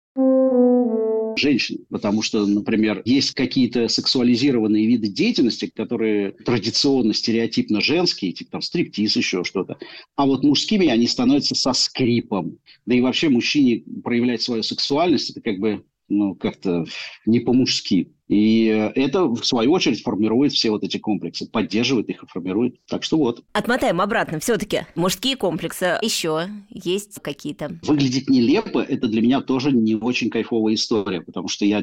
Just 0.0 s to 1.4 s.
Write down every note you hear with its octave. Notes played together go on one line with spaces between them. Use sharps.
C4
B3
A3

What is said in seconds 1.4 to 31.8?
женщины. Потому что, например, есть какие-то сексуализированные виды деятельности, которые традиционно, стереотипно женские, типа там стриптиз, еще что-то. А вот мужскими они становятся со скрипом. Да и вообще мужчине проявлять свою сексуальность, это как бы ну, как-то не по-мужски. И это, в свою очередь, формирует все вот эти комплексы, поддерживает их и формирует. Так что вот. Отмотаем обратно. Все-таки мужские комплексы еще есть какие-то? Выглядеть нелепо– это для меня тоже не очень кайфовая история, потому что я